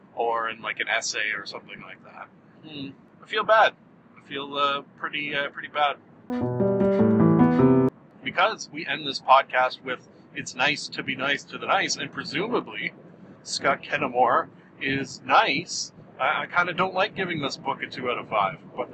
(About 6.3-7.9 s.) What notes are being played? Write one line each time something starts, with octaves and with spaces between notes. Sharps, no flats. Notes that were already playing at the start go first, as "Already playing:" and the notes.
Already playing: B3
B2
G3
G3
A2
E3
B3
C3